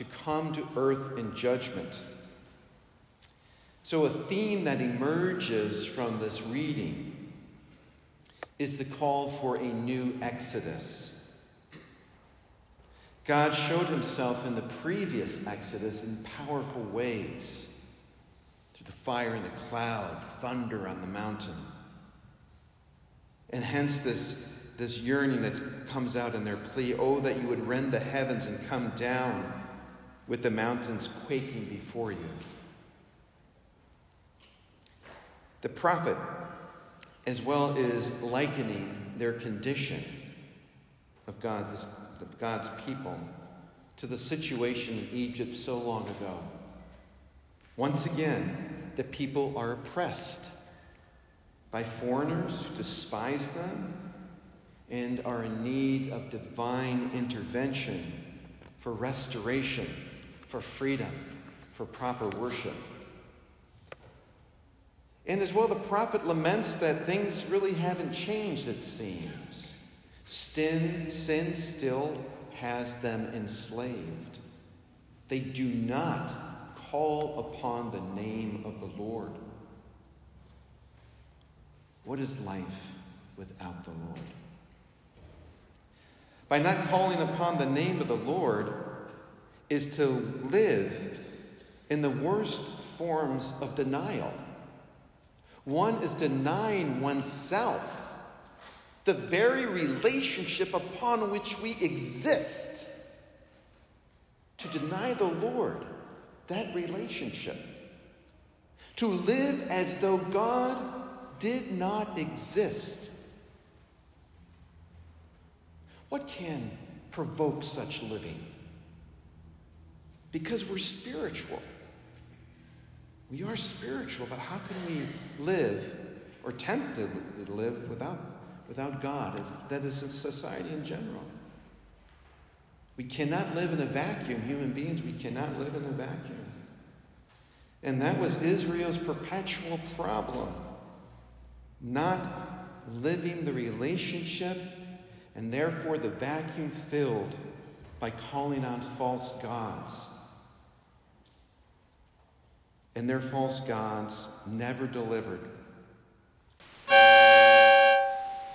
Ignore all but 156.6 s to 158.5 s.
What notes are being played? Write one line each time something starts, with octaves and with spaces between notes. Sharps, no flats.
C#5 G5